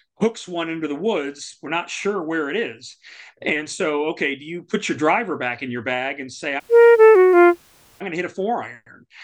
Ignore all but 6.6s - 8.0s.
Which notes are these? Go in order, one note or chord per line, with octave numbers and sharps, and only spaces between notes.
A#4
A4
F#4
F4